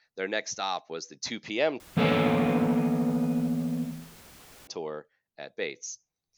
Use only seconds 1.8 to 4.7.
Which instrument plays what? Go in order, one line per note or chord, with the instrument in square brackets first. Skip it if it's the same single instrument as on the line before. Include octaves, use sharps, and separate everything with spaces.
[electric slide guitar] E3 A#3 B3 A4 C#5 F5